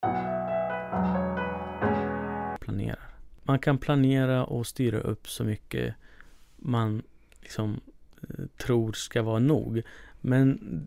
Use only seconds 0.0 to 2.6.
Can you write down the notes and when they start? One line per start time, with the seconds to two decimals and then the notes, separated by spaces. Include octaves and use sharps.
0.03 B1 B2 B3 E4 F#5
0.24 E5
0.48 E5
0.70 B4
0.92 E1 E2 B2 F#3
1.14 C#5
1.37 B4
1.81 E2 B2 G#3 C#4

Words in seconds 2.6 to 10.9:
planerar. Man kan planera och styra upp så mycket man liksom eh, tror ska vara nog. Men